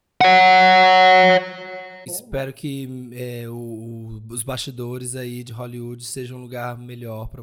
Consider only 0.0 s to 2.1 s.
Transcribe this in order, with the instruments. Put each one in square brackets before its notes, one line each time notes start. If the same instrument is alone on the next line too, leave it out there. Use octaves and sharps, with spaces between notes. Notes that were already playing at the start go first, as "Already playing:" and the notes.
[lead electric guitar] C#5 F#5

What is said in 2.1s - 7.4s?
Espero que é, o- o- os bastidores aí de Hollywood sejam um lugar melhor pra